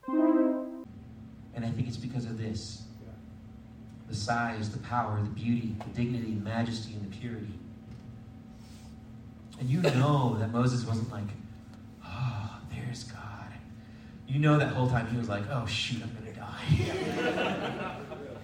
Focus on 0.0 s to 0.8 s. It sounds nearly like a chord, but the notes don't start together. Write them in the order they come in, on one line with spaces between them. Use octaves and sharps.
C5 C4 D#4 E4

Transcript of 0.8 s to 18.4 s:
And I think it's because of this the size, the power, the beauty, the dignity, the majesty, and the purity. And you know that Moses wasn't like, oh, there's God. You know that whole time he was like, oh, shoot, I'm going to die.